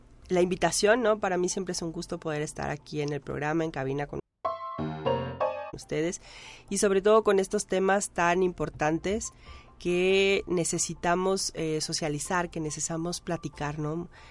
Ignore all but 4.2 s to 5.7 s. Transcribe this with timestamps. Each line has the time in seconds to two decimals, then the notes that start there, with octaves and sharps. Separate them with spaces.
4.45 E5 C6 C#6
4.78 D#2
5.05 F1 A#3 C5 C#5 A#5 F7
5.40 C5 D5 D#5 G#5 A5 C#6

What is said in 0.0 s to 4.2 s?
la invitación, ¿no? Para mí siempre es un gusto poder estar aquí en el programa, en cabina con